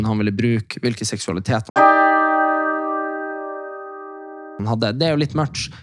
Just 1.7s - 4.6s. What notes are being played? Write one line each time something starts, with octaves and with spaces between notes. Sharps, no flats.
D#4 G4 D5 G5